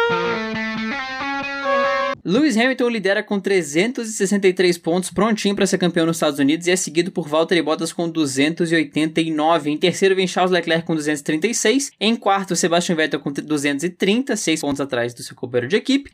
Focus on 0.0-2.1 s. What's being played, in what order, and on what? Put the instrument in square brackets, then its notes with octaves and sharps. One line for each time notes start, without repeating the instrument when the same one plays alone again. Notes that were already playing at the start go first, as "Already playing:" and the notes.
Already playing: [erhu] A#4
[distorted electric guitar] F3
A#3
A3
A3
A3
C#4
C4
C#4
C#4
[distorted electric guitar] C4 [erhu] C#5
[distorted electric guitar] B3
C4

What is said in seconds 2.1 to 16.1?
Lewis Hamilton lidera com 363 pontos, prontinho para ser campeão nos Estados Unidos e é seguido por Valtteri Bottas com 289. Em terceiro vem Charles Leclerc com 236, em quarto Sebastian Vettel com 230, 6 pontos atrás do seu companheiro de equipe.